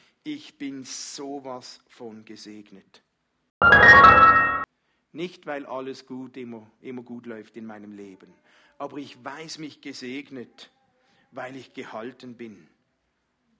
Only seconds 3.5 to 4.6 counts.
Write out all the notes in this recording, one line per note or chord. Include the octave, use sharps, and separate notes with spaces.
F6
G#6
A#6
C#6
E6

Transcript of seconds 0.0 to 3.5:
ich bin sowas von gesegnet.